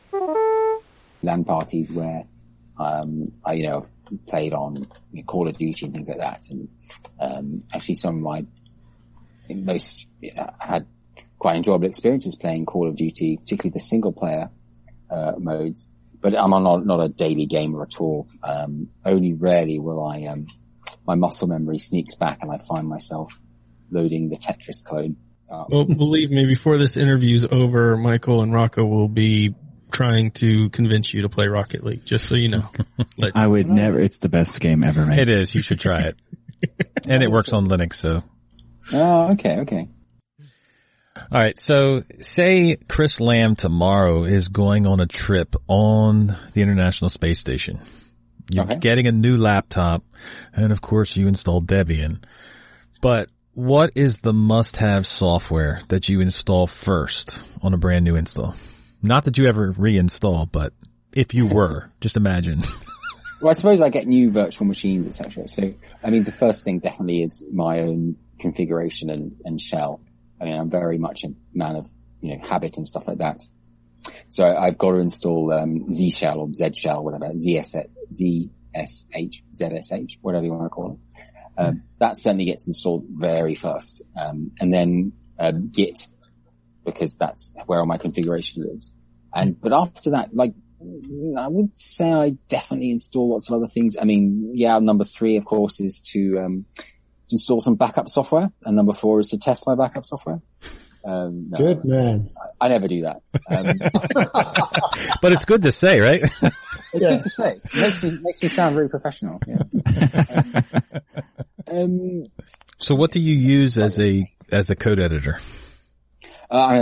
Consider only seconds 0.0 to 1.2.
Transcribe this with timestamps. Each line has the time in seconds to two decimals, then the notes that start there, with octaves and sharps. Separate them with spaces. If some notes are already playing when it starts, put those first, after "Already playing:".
0.13 G4
0.20 F#4
0.27 D#4
0.34 A4